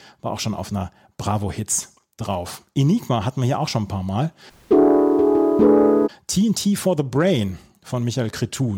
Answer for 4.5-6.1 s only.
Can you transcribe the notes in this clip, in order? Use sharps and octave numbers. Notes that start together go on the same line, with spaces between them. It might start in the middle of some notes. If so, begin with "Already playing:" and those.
D4 E4 F#4 G#4 A4
G#4
E4
A3 D4 G#4 B4